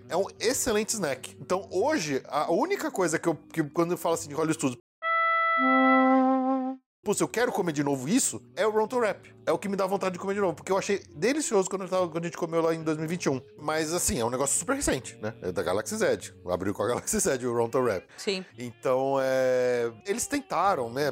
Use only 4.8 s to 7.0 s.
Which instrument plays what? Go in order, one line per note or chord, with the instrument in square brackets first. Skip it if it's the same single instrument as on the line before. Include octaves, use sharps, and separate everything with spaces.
[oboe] E5
[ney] C4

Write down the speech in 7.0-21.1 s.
putz, eu quero comer de novo isso, é o Roll to Wrap. É o que me dá vontade de comer de novo, porque eu achei delicioso quando, eu tava- quando a gente comeu lá em 2021. Mas assim, é um negócio super recente, né? É da Galaxy Z. Abriu com a Galaxy Z o Roll to Wrap. Sim. Então, é... eles tentaram, né?